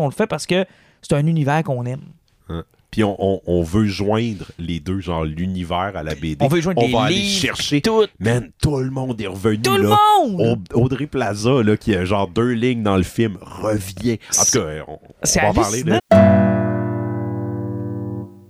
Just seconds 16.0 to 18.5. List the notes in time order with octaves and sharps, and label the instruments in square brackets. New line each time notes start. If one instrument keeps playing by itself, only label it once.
[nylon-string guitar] G2 A#2 [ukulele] E5